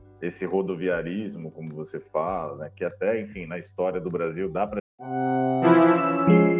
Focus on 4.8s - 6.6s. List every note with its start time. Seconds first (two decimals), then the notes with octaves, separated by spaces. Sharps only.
5.01 C3 F#5
5.61 E3 F3 E4
5.91 C#4 E6
6.27 F3 G#3 C7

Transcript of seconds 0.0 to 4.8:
esse rodoviarismo, como você fala, né, que até, enfim, na história do Brasil dá para